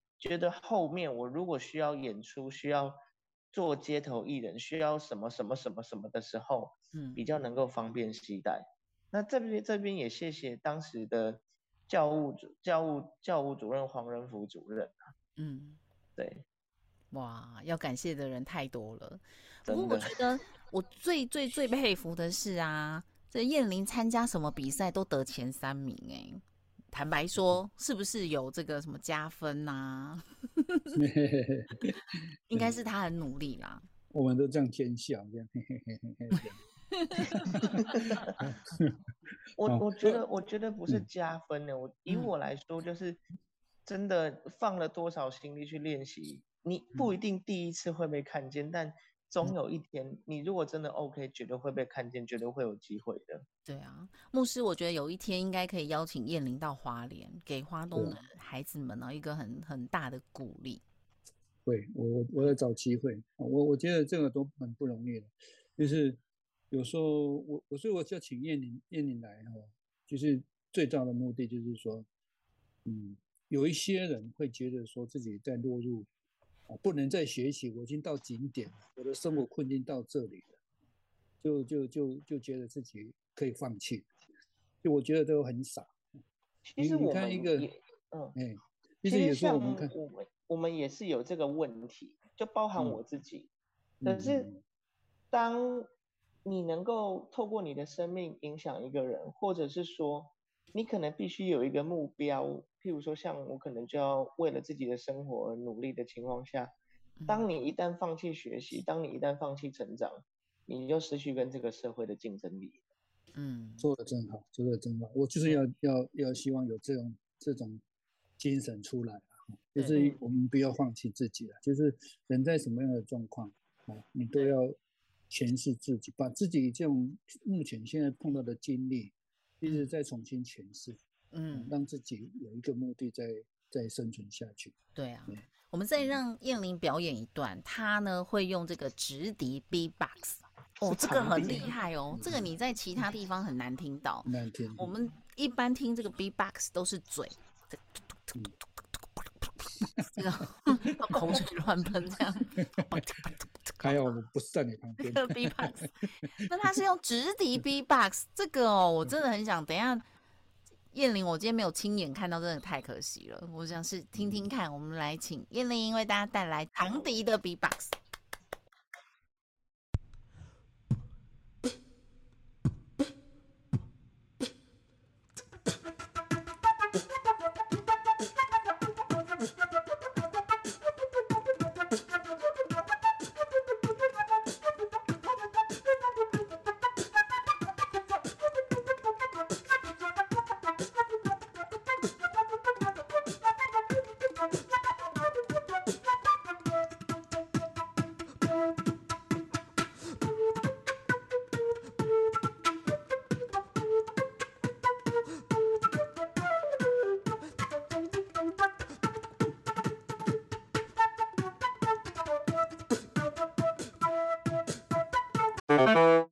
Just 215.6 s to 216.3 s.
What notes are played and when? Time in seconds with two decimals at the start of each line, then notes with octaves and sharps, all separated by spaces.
215.69 D3
215.77 C3
215.86 A3
215.94 E3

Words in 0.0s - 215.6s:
觉得后面我如果需要演出、需要做街头艺人、需要什么什么什么什么的时候，嗯，比较能够方便携带。那这边这边也谢谢当时的教务主教务教务主任黄仁福主任啊，嗯，对，哇，要感谢的人太多了。不过我觉得我最最最佩服的是啊，这燕玲参加什么比赛都得前三名哎。坦白说，是不是有这个什么加分呐？应该是他很努力啦。我们都这样奸笑，这样。我我觉得，我觉得不是加分的。我以我来说，就是真的放了多少心力去练习，你不一定第一次会被看见，但。总有一天，你如果真的 OK，绝对会被看见，绝对会有机会的。对啊，牧师，我觉得有一天应该可以邀请燕玲到花莲，给花东的孩子们呢一个很很大的鼓励。会，我我我要找机会。我我觉得这个都很不容易的，就是有时候我我所以我就请燕玲燕玲来哈，就是最重要的目的就是说，嗯，有一些人会觉得说自己在落入。啊，不能再学习，我已经到景点了，我的生活困境到这里了，就就就就觉得自己可以放弃，就我觉得都很傻。其实我们嗯，哎，其实有时候我们看，我们我们也是有这个问题，就包含我自己。可是，当你能够透过你的生命影响一个人，或者是说，你可能必须有一个目标。譬如说，像我可能就要为了自己的生活而努力的情况下，当你一旦放弃学习，当你一旦放弃成长，你就失去跟这个社会的竞争力。嗯，做的真好，做的真好。我就是要要要希望有这种这种精神出来啊，就是我们不要放弃自己了。就是人在什么样的状况啊，你都要诠释自己，把自己这种目前现在碰到的经历，一直在重新诠释。嗯，让自己有一个目的，在在生存下去。对啊，我们再让燕玲表演一段，她呢会用这个直笛 B box，哦，这个很厉害哦，这个你在其他地方很难听到。难听。我们一般听这个 B box 都是嘴，这个口水乱喷这样。还有 不是在你旁边。B box，那他是用直笛 B box，这个哦，我真的很想等一下。燕玲，我今天没有亲眼看到，真的太可惜了。我想是听听看，我们来请燕玲为大家带来长笛的 B-box。不